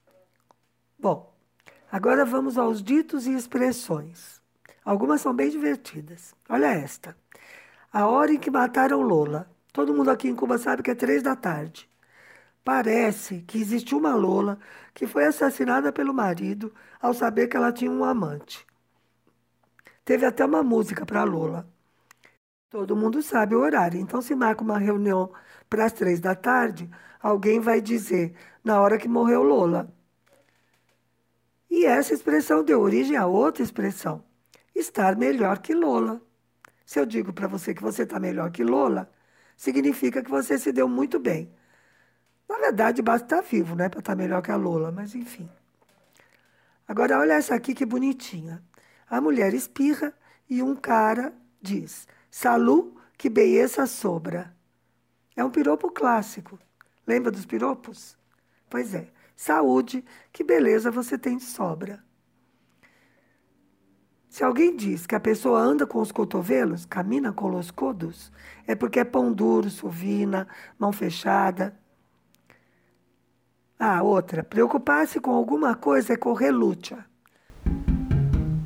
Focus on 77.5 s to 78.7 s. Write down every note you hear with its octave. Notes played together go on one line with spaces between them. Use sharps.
C#4
C4
C#3
D#3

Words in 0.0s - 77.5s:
Bom, agora vamos aos ditos e expressões. Algumas são bem divertidas. Olha esta. A hora em que mataram Lola. Todo mundo aqui em Cuba sabe que é três da tarde. Parece que existe uma Lola que foi assassinada pelo marido ao saber que ela tinha um amante. Teve até uma música para Lola. Todo mundo sabe o horário, então se marca uma reunião para as três da tarde, alguém vai dizer na hora que morreu Lola. E essa expressão deu origem a outra expressão: estar melhor que Lola. Se eu digo para você que você está melhor que Lola, significa que você se deu muito bem. Na verdade, basta estar tá vivo, né, para estar tá melhor que a Lola, mas enfim. Agora, olha essa aqui que bonitinha. A mulher espirra e um cara diz: Salu, que beleza sobra. É um piropo clássico. Lembra dos piropos? Pois é. Saúde, que beleza você tem de sobra. Se alguém diz que a pessoa anda com os cotovelos, camina com os codos, é porque é pão duro, suvina, mão fechada. Ah, outra, preocupar-se com alguma coisa é correr luta.